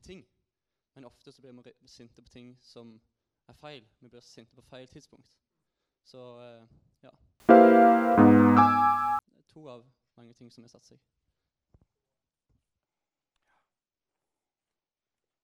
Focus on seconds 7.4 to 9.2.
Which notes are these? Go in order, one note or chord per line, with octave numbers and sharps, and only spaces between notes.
A#3 E4 G4 B4 C5 F5
G#2 B3 D#4
G#5 D6 E6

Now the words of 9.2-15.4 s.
to av mange ting som har satt seg.